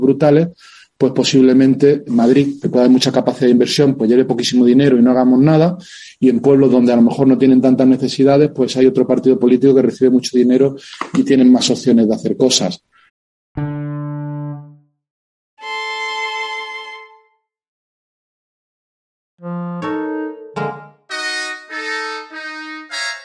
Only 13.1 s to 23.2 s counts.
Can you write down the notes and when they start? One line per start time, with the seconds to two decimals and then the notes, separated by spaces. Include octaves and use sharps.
13.57 D3
15.62 A4 C6
19.41 F3
19.82 D#4 A4 A#4 C#5
20.56 D3 G#3 A#3 A#4
21.11 D#4 F#4 D#5
21.70 D#4 A4
22.32 D#4
22.91 C5 C#5 E5 F5 G#5 A#5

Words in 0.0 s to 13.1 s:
brutales, pues posiblemente Madrid, que pueda haber mucha capacidad de inversión, pues lleve poquísimo dinero y no hagamos nada, y en pueblos donde a lo mejor no tienen tantas necesidades, pues hay otro partido político que recibe mucho dinero y tienen más opciones de hacer cosas.